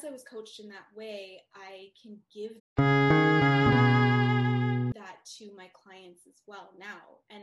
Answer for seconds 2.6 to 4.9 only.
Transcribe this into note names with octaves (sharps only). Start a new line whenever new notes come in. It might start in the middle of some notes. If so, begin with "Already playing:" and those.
C#3 G#4
D#3
C#3
A#2
B2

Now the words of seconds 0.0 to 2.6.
I was coached in that way, I can give